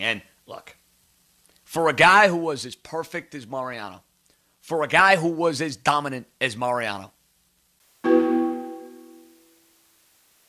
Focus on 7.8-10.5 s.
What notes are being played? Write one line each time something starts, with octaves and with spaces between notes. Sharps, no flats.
B3 E4 F#4 B4 G5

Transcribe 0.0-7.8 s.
And look, for a guy who was as perfect as Mariano, for a guy who was as dominant as Mariano,